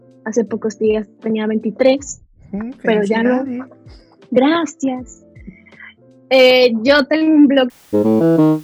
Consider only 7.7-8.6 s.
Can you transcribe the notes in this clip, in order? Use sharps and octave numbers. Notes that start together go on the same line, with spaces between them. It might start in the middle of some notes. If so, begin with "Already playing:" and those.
G#2
A2
E3
D#3